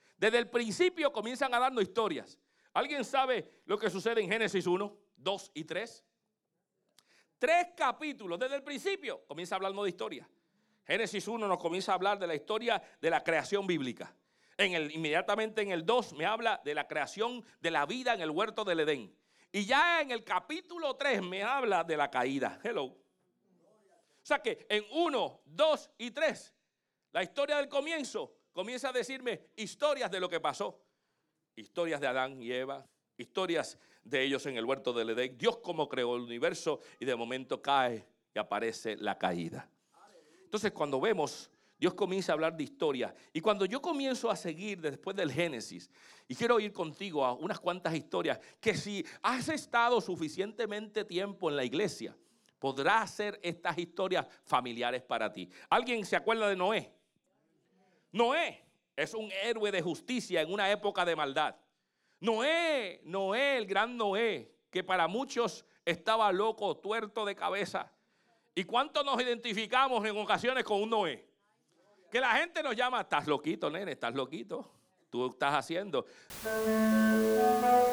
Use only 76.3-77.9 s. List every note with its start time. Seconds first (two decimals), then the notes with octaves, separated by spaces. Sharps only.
76.43 A3
76.66 A3
76.90 A2
77.13 A2
77.36 B3
77.60 B3